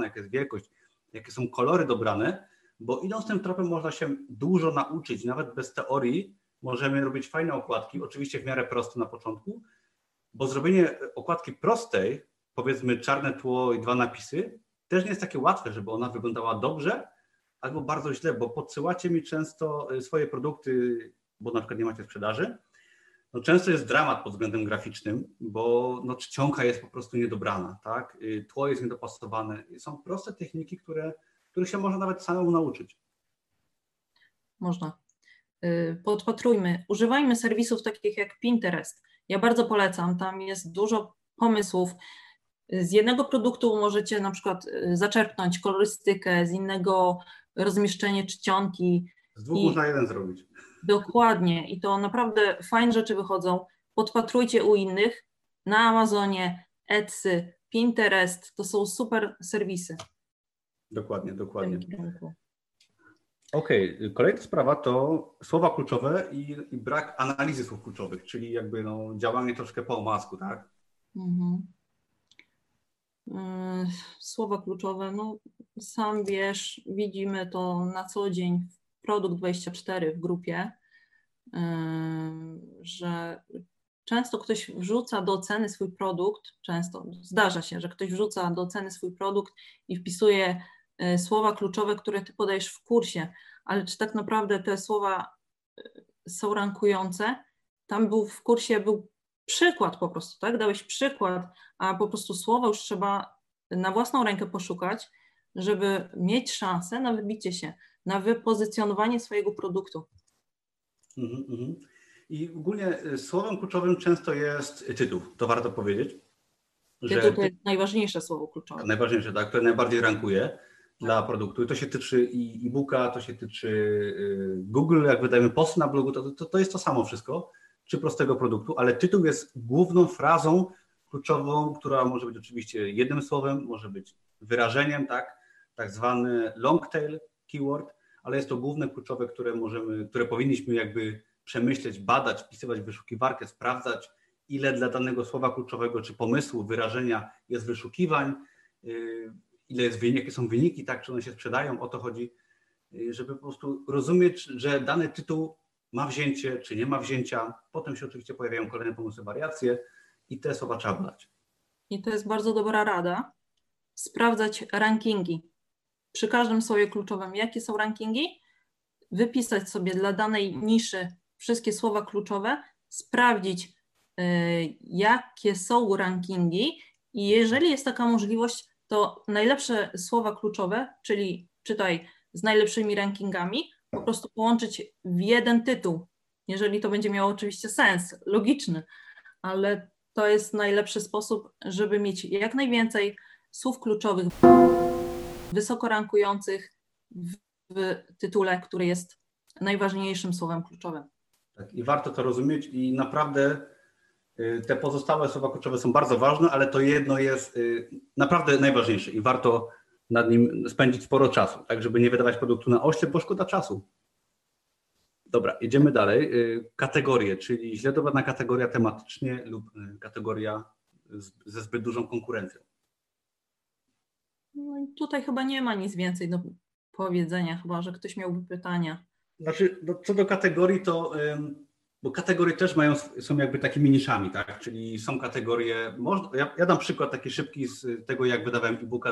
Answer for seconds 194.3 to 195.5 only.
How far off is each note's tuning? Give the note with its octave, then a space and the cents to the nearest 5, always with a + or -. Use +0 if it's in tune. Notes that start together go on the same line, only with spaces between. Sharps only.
B3 +40 F4 +0